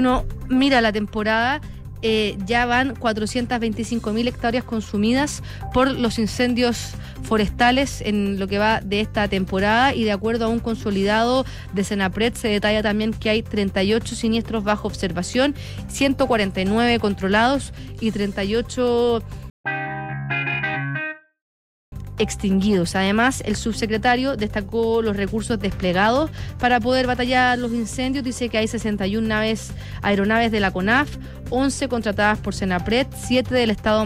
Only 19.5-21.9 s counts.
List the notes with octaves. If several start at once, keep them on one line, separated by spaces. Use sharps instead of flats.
C#3 D#4 G4
C#2
C#2
C#3 F4 G#4
F4 G#4
C#2
D#4 G4
C#3
D#4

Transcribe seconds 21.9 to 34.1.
extinguidos. Además, el subsecretario destacó los recursos desplegados para poder batallar los incendios. Dice que hay 61 naves, aeronaves de la CONAF, 11 contratadas por Senapred, 7 del Estado